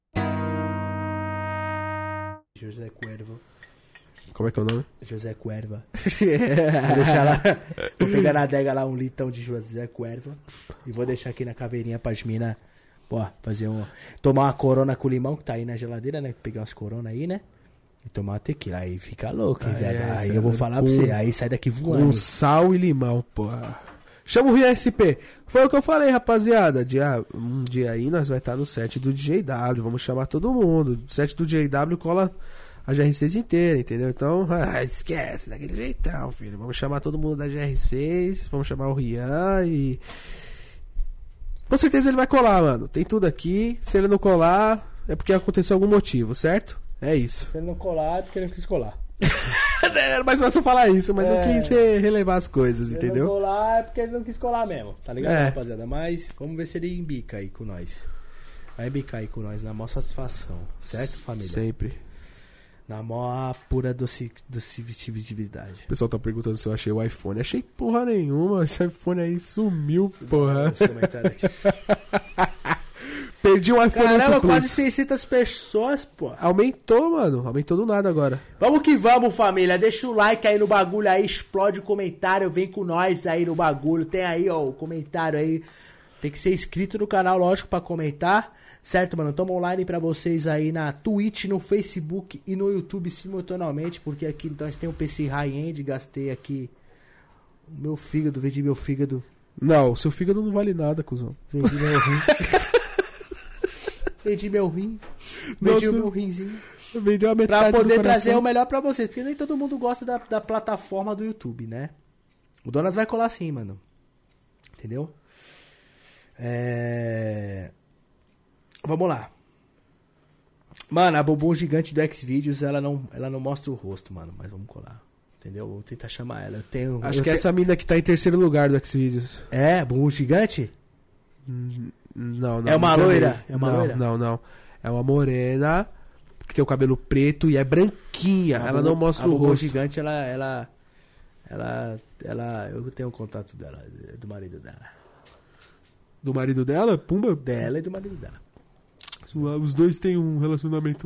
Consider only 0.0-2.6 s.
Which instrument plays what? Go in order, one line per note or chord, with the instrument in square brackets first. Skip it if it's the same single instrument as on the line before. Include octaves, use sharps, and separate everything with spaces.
[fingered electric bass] G2 [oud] D#3 B3 E4 [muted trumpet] D#4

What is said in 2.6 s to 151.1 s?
José Cuervo. Como é que é o nome? José Cuerva. Vou deixar lá. Vou pegar na adega lá um litão de José Cuerva. E vou deixar aqui na caveirinha pras minas. Pô, fazer um. Tomar uma corona com limão que tá aí na geladeira, né? Pegar umas corona aí, né? E tomar uma tequila. Aí fica louco, hein, Aí velho? é, Aí eu vou é falar com- pra você. Aí sai daqui Com voando. sal e limão, porra. Chama o Rio SP. Foi o que eu falei, rapaziada. Dia, um dia aí nós vai estar no set do DJW. Vamos chamar todo mundo. Set do DJW cola a GR6 inteira, entendeu? Então, ah, esquece, daquele jeitão, filho. Vamos chamar todo mundo da GR6. Vamos chamar o Rian e. Com certeza ele vai colar, mano. Tem tudo aqui. Se ele não colar, é porque aconteceu algum motivo, certo? É isso. Se ele não colar, é porque ele não quis colar. Era mais fácil falar isso, mas eu É. quis re- relevar as coisas, Se ele entendeu? não colar, é porque ele não quis colar mesmo. Tá ligado, É. rapaziada? Mas vamos ver se ele embica aí com nós. Vai embicar aí com nós na maior satisfação. Certo, família? Sempre. Na maior pura doci- docilidade. O pessoal tá perguntando se eu achei o iPhone. Achei porra nenhuma. Esse iPhone aí sumiu, porra. Perdi o iPhone Caramba, 8 Plus. quase 600 pessoas, pô. Aumentou, mano. Aumentou do nada agora. Vamos que vamos, família. Deixa o like aí no bagulho aí, explode o comentário, vem com nós aí no bagulho. Tem aí, ó, o comentário aí. Tem que ser inscrito no canal, lógico, pra comentar. Certo, mano? Tamo online pra vocês aí na Twitch, no Facebook e no YouTube simultaneamente, porque aqui nós tem um PC high-end, gastei aqui o meu fígado, vendi meu fígado, Não, seu fígado não vale nada, cuzão. vendi meu rim. vendi meu rim, vendi Nossa. o meu rinzinho. Vendeu a Pra metade do poder trazer o melhor pra vocês. Porque nem todo mundo gosta da, da plataforma do YouTube, né? O Donas vai colar sim, mano. Entendeu? É... Vamos lá. Mano, a bumbum gigante do Xvideos, ela não, ela não mostra o rosto, mano. Mas vamos colar. Entendeu? Vou tentar chamar ela. Eu tenho. Acho eu que é te- essa mina que tá em terceiro lugar do Xvideos. É, bumbum gigante? Não, não. É uma loira? É uma não, loira? Não, não. É uma morena que tem o cabelo preto e é branquinha. A ela não mostra a o rosto. gigante, ela, ela. Ela. Ela. Eu tenho o contato dela, do marido dela. Do marido dela? Pumba. Dela e do marido dela. Os dois têm um relacionamento